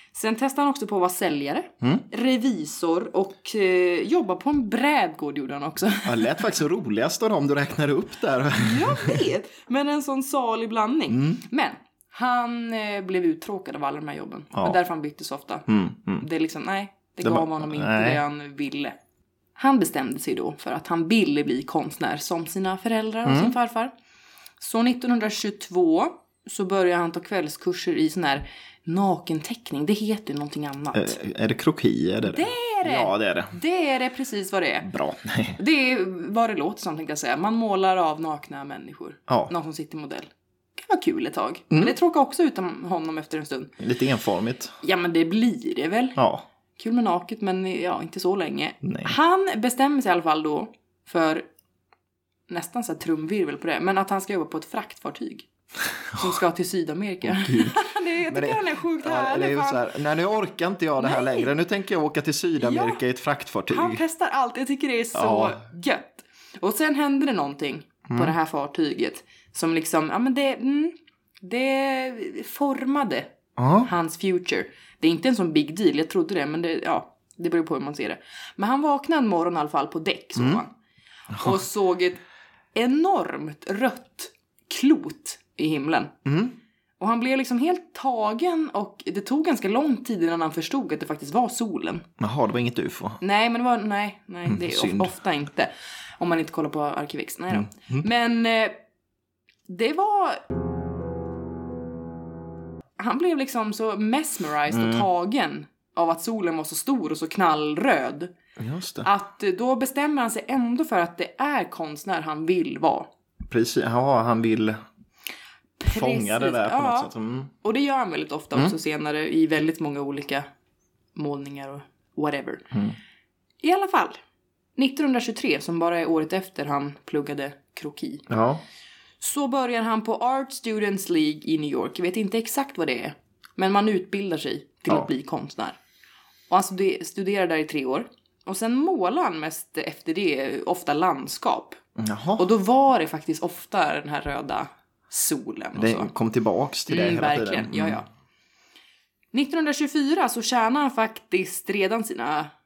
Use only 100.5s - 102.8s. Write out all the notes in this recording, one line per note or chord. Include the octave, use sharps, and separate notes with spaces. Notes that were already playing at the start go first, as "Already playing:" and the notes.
Already playing: E2 C3 F3 G#4
B4
B4